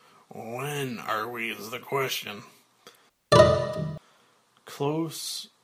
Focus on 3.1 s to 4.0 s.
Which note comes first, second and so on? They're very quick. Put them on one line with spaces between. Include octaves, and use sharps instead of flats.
D5 B4 D#5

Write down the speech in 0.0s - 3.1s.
When are we is the question.